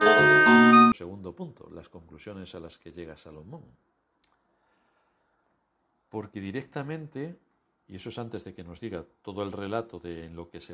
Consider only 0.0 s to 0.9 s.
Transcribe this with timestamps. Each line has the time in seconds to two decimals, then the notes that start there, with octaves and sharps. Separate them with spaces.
0.01 G#3 A3 D#4 C5 F#5
0.17 D2 A#5
0.46 B2 A#3 A5 C6
0.73 F#5 D#6